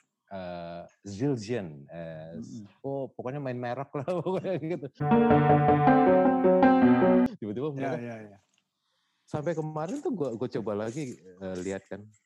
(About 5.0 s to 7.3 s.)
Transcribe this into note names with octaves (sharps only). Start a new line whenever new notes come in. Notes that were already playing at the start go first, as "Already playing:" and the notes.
Already playing: D3
A#3
D3
D3
D3
C4
F#3
C4
F#3
C4
B2
F#3